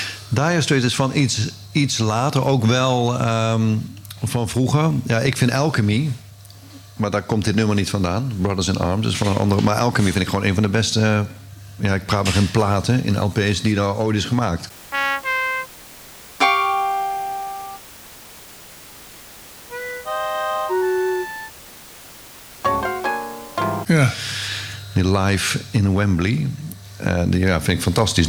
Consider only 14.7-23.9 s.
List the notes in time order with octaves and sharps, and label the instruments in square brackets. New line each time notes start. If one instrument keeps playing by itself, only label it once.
[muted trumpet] C#4
C5
[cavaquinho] G4 F5 G5 C#6
[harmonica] B4
C5 D#5 G5
[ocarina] F#4 [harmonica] A#5
[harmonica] A5
[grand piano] D1 C#2 A5 [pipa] F#4 C#5
[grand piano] F#4 [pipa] C5 F5
[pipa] D3 F#3 G#5 [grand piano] A#3
[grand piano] G#2 E3 G3 [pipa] C3 F4